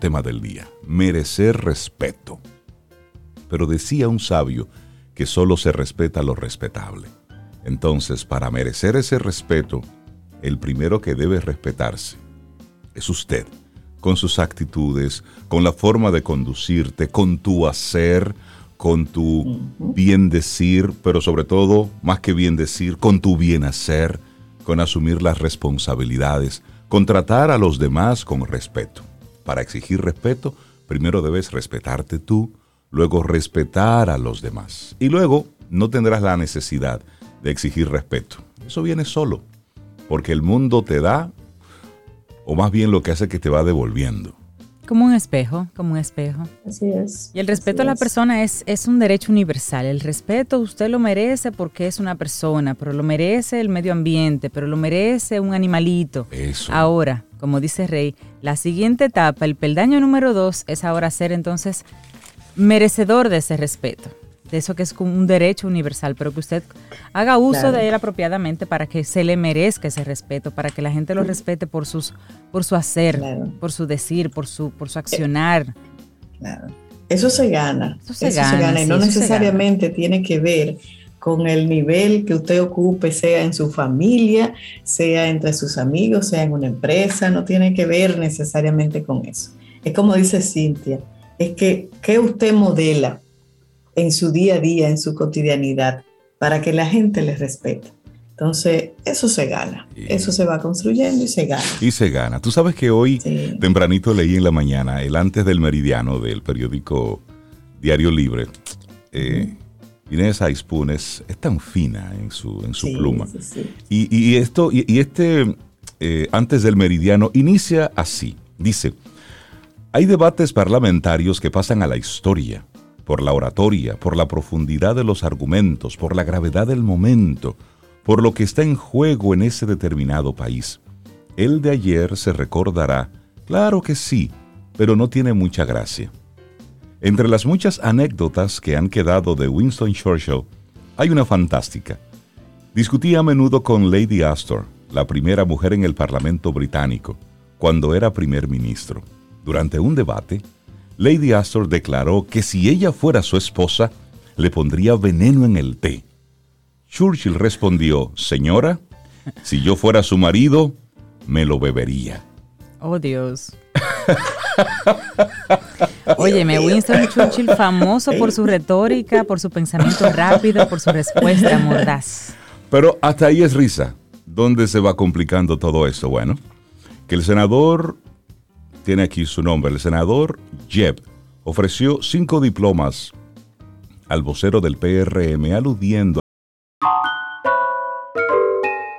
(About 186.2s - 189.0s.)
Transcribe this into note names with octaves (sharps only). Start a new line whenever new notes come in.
F#5 A5 A#5 C6 C#6 D#6
F#6 G7
C5 C#5 E5 B5 C#6 F#6
A#4 E5 F6 C#7
G4 A4 B4 D5 C6
G#5 A#6 D#7 E7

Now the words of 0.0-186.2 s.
tema del día, merecer respeto. Pero decía un sabio que solo se respeta lo respetable. Entonces, para merecer ese respeto, el primero que debe respetarse es usted, con sus actitudes, con la forma de conducirte, con tu hacer, con tu bien decir, pero sobre todo, más que bien decir, con tu bien hacer, con asumir las responsabilidades, con tratar a los demás con respeto. Para exigir respeto, primero debes respetarte tú, luego respetar a los demás. Y luego no tendrás la necesidad de exigir respeto. Eso viene solo, porque el mundo te da, o más bien lo que hace que te va devolviendo. Como un espejo, como un espejo. Así es. Y el respeto a la persona es, es un derecho universal. El respeto usted lo merece porque es una persona, pero lo merece el medio ambiente, pero lo merece un animalito. Eso. Ahora, como dice Rey, la siguiente etapa, el peldaño número dos, es ahora ser entonces merecedor de ese respeto de eso que es un derecho universal, pero que usted haga uso de él apropiadamente para que se le merezca ese respeto, para que la gente lo respete por sus por su hacer, por su decir, por su por su accionar. Eso se gana. Eso se, gana, y no necesariamente tiene que ver con el nivel que usted ocupe, sea en su familia, sea entre sus amigos, sea en una empresa, no tiene que ver necesariamente con eso. Es como dice Cintia, es que ¿qué usted modela? En su día a día, en su cotidianidad, para que la gente les respete. Entonces, eso se gana, eso se va construyendo y se gana. Y se gana. Tú sabes que hoy, tempranito leí en la mañana, el antes del meridiano del periódico Diario Libre. Eh, Inés Aispun es, tan fina en su, en su pluma. Y, esto, y, este eh, antes del meridiano inicia así. Dice, hay debates parlamentarios que pasan a la historia por la oratoria, por la profundidad de los argumentos, por la gravedad del momento, por lo que está en juego en ese determinado país. El de ayer se recordará, claro que sí, pero no tiene mucha gracia. Entre las muchas anécdotas que han quedado de Winston Churchill, hay una fantástica. Discutía a menudo con Lady Astor, la primera mujer en el Parlamento británico, cuando era primer ministro. Durante un debate, Lady Astor declaró que si ella fuera su esposa, le pondría veneno en el té. Churchill respondió, Señora, si yo fuera su marido, me lo bebería. Oh Dios. Óyeme, Winston Churchill famoso por su retórica, por su pensamiento rápido, por su respuesta mordaz. Pero hasta ahí es risa. ¿Dónde se va complicando todo esto? Bueno, que el senador tiene aquí su nombre. El senador Jeb ofreció cinco diplomas al vocero del PRM aludiendo